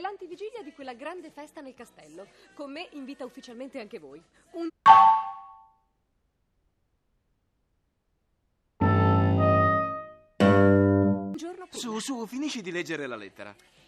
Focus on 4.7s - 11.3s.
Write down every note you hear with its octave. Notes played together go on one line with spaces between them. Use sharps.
G5 A5 C#6
A1 G2 A4
D#5
G2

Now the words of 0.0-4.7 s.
l'antivigilia di quella grande festa nel castello. Con me invita ufficialmente anche voi. Un